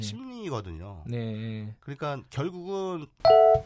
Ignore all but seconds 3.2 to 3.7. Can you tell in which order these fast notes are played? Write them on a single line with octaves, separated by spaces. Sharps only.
E5 F#5 A4